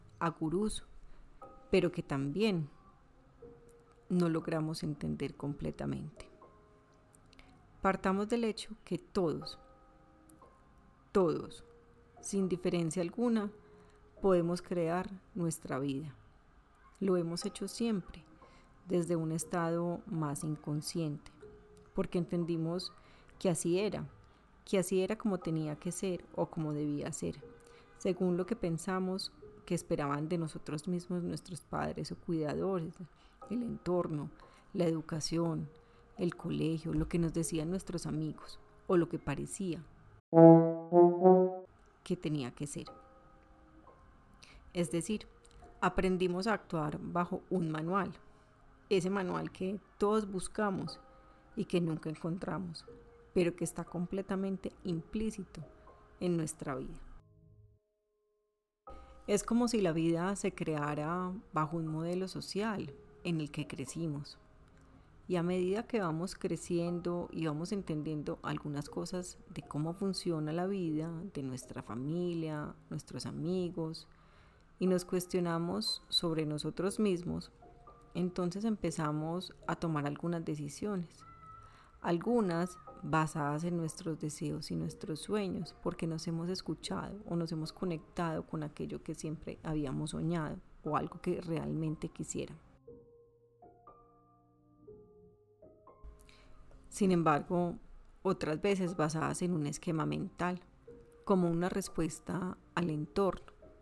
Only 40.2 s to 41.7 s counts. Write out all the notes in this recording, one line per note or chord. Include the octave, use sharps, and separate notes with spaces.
E3
F3
F#3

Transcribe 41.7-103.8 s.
que tenía que ser. Es decir, aprendimos a actuar bajo un manual, ese manual que todos buscamos y que nunca encontramos, pero que está completamente implícito en nuestra vida. Es como si la vida se creara bajo un modelo social en el que crecimos, y a medida que vamos creciendo y vamos entendiendo algunas cosas de cómo funciona la vida, de nuestra familia, nuestros amigos, y nos cuestionamos sobre nosotros mismos, entonces empezamos a tomar algunas decisiones. Algunas basadas en nuestros deseos y nuestros sueños, porque nos hemos escuchado o nos hemos conectado con aquello que siempre habíamos soñado o algo que realmente quisiéramos. Sin embargo, otras veces basadas en un esquema mental, como una respuesta al entorno,